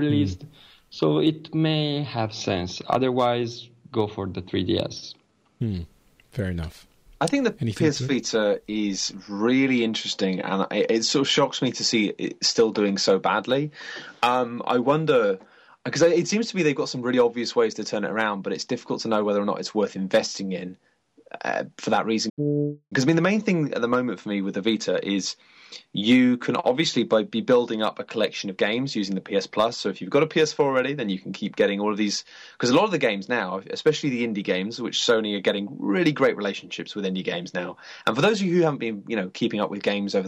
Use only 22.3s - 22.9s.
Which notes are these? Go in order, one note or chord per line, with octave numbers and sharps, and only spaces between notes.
D3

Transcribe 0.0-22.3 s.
released. Mm. So it may have sense. Otherwise, go for the 3DS. Hmm. Fair enough. I think the Anything PS Vita is really interesting, and it, it, sort of shocks me to see it still doing so badly. Um, I wonder because it seems to me they've got some really obvious ways to turn it around, but it's difficult to know whether or not it's worth investing in uh, for that reason.